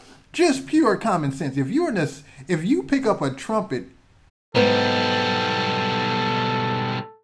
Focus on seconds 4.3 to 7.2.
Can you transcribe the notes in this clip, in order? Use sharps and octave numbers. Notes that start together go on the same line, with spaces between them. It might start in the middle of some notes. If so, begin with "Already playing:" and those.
B1 G#2 G3 B3 A4